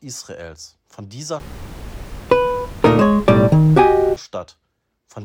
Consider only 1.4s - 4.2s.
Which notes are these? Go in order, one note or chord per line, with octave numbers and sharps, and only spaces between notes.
B4
D2 A#2 A3 D#4 A#4
G#3 C#5
B1 A2 G3 D5
D#3
F#4 G4 D#5 G#5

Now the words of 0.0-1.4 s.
Israels, von dieser